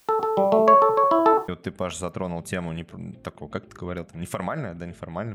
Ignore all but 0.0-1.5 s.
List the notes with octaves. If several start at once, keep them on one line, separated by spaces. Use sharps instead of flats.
A4
A4
G3
A3
C#5
A4
C#5
E4
A4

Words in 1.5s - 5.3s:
вот ты, Паш, затронул тему не, такого, как ты говорил, там, неформальный, да, неформальный